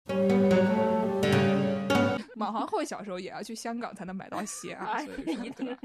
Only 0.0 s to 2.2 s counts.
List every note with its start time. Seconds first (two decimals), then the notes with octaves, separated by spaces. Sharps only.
0.09 G3 C#4
0.30 B3
0.51 F#3
0.71 A3
1.02 G3
1.23 D3
1.33 C#3
1.90 C#4
1.95 B3